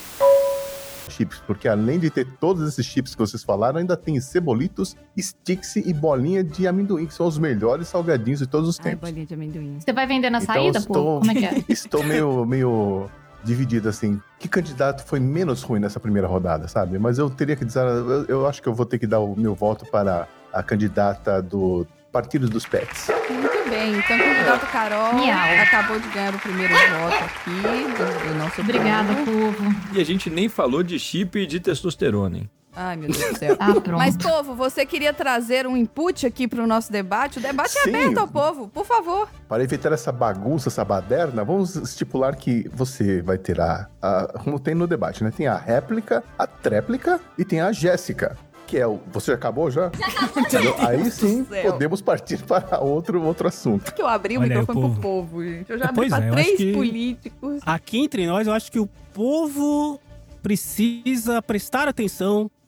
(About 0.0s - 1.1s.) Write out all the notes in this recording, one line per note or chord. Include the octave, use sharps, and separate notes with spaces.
C#5 B5